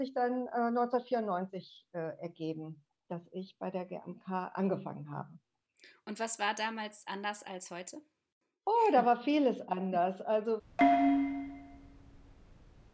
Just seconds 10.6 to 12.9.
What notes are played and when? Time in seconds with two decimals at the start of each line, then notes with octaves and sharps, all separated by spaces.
10.79 C#4 F5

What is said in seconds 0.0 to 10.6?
sich dann äh, 1994 äh, ergeben, dass ich bei der GMK angefangen habe. Und was war damals anders als heute? Oh, da war vieles anders. Also